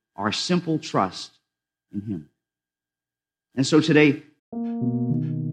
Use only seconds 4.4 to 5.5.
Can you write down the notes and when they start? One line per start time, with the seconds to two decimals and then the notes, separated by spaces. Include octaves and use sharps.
4.52 A#3
4.81 B2
5.10 D#3